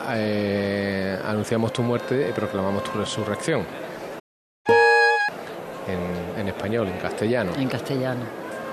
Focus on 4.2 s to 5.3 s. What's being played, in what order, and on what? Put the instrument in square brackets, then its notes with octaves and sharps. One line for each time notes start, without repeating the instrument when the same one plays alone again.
[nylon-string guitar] A#4 D5 [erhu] G#5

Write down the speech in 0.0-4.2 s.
eh, anunciamos tu muerte y proclamamos tu resurrección